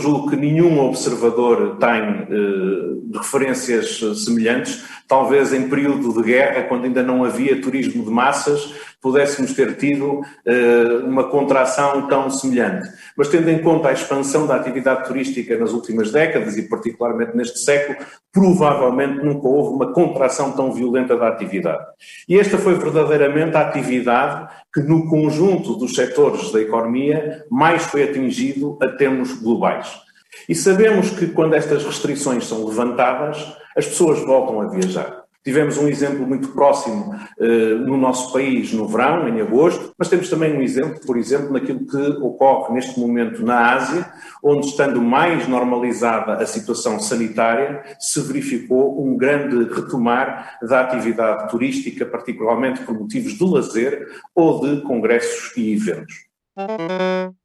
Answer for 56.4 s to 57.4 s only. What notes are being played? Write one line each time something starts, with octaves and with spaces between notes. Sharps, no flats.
G3
A3
E3
F#3
F#3